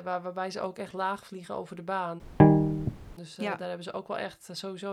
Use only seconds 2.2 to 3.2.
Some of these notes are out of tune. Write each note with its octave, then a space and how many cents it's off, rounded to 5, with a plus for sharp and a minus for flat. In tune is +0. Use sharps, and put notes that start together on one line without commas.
D#3 -5 G3 +0 G#5 -20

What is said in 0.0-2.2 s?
waar, waarbij ze ook echt laag vliegen over de baan.